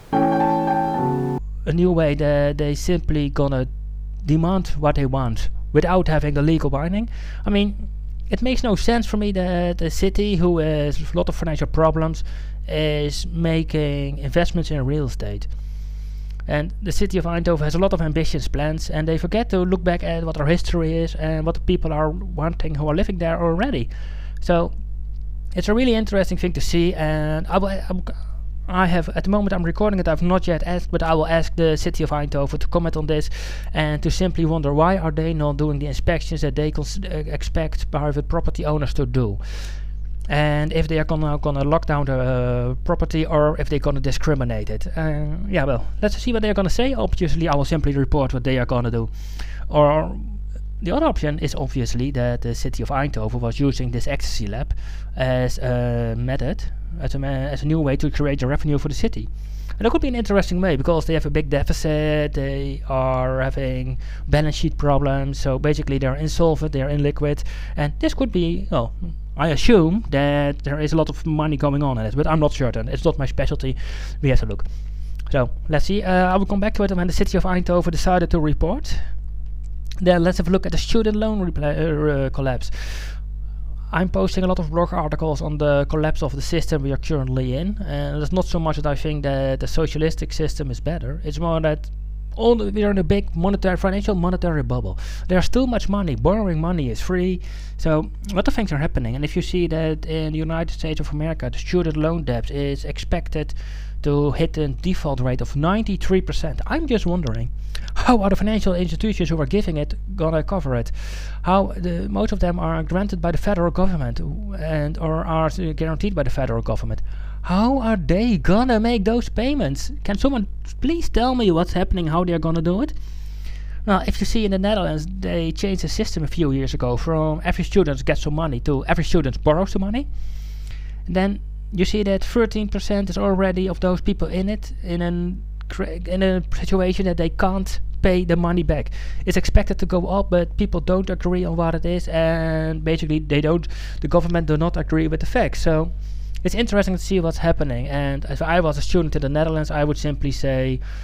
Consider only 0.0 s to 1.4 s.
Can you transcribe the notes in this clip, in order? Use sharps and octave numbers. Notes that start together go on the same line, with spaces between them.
E3 A3 C#4 G5
G5
A5
G5
C#3 F#3 B3 A5